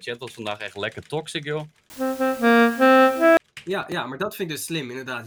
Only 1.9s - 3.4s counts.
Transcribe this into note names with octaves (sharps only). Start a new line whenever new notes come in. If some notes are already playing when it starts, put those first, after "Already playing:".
C4
C4
A#3
C4
E4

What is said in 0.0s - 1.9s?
chat was vandaag echt lekker toxic joh.